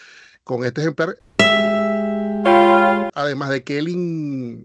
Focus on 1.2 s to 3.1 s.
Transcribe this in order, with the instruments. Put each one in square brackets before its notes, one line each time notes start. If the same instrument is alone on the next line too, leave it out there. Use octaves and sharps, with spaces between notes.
[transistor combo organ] G#3 G4 [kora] E5
[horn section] F4 [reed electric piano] C#5 G5 B5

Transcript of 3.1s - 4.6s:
Además de que él,